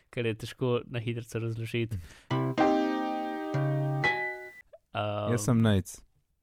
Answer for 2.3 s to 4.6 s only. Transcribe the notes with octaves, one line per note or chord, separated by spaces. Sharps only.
C3 E4 B5
A#3 C4 D#4 G4 C5
C#3
F#4 D#5 G#5 B6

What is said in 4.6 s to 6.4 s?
Um, Jaz sem najc.